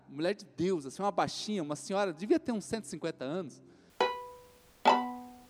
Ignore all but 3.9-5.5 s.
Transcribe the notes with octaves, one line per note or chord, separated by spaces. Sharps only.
B4
B3 A5 B5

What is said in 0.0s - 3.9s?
Mulher de Deus, assim, uma baixinha, uma senhora, devia ter uns 150 anos,